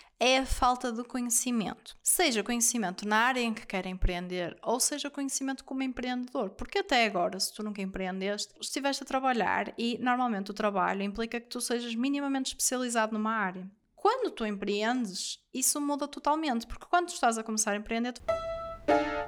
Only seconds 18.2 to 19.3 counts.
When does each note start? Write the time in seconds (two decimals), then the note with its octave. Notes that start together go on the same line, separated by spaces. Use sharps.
18.28 E5
18.88 D4 D#4 A4 F5 G#5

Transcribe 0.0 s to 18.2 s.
é a falta de conhecimento. Seja conhecimento na área em que quer empreender ou seja conhecimento como empreendedor. Porque até agora, se tu nunca empreendeste, estiveste a trabalhar e normalmente o trabalho implica que tu sejas minimamente especializado numa área. Quando tu empreendes, isso muda totalmente, porque quando tu estás a começar a empreender, tu